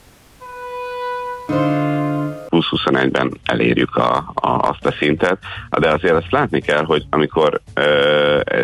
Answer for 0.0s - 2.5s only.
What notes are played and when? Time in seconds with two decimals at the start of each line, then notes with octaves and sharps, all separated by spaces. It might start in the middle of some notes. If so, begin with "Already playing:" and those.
0.42 B4
1.49 D3 D#4 F4 C5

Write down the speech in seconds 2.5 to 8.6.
20-21-ben elérjük a, a, azt a szintet, de azért azt látni kell, hogy amikor ö,